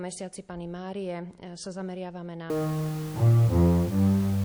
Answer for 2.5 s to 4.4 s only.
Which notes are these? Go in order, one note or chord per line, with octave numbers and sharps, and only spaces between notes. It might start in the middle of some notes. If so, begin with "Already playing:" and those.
Already playing: D#3
A#2
F2
G2